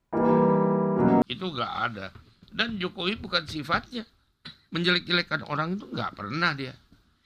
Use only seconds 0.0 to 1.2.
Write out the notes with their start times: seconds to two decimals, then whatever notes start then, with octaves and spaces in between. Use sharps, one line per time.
0.13 E3 G3 A#3 D#4
0.96 B2 F#3 A#3 C#4 F#4